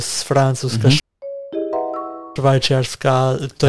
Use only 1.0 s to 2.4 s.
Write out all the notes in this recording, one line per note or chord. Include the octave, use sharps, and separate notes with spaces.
C#5
E4 G4 G#4 D#5
B4 D#5 E5 F#5 A#5 C6
C#6 E6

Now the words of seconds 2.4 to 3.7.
Švajčiarska, to Taliansko.